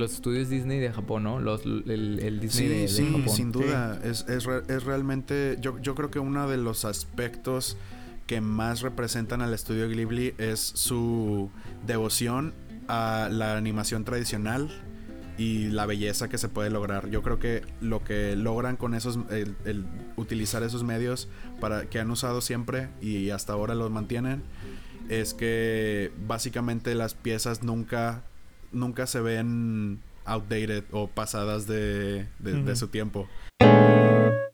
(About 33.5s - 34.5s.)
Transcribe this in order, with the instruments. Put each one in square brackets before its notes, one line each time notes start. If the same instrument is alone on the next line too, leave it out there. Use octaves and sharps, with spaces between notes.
[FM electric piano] A#2 D4 [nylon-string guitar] D#3 G#3 [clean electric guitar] A3 B3 [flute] C#5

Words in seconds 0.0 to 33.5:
los estudios Disney de Japón, ¿no? Los, el, el Disney Sí, de, de sí, Japón. sin duda. Es, es, es realmente. Yo, yo creo que uno de los aspectos que más representan al estudio Ghibli es su devoción a la animación tradicional y la belleza que se puede lograr. Yo creo que lo que logran con esos, el, el utilizar esos medios para que han usado siempre y hasta ahora los mantienen, es que básicamente las piezas nunca, nunca se ven outdated o pasadas de, de, su tiempo.